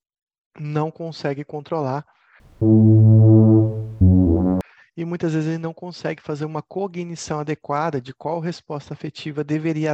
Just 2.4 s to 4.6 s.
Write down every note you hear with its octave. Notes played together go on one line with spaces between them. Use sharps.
A2
F#2
E2
F#2